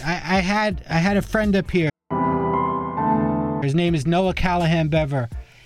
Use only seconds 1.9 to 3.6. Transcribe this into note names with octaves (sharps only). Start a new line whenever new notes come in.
E2 C3 G3 B5
B5
C6
E2 D3 A3 A5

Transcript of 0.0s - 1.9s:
I, I had I had a friend up here.